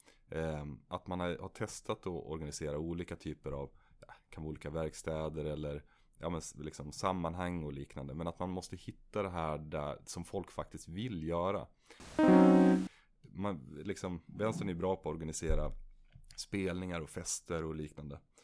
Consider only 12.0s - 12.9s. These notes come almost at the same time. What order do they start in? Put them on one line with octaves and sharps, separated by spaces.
D#4 C4 F#3 C#4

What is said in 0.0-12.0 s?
Eh, att man har, har testat att organisera olika typer av, ja, kan vara olika verkstäder eller ja, men liksom sammanhang och liknande. Men att man måste hitta det här där, som folk faktiskt vill göra.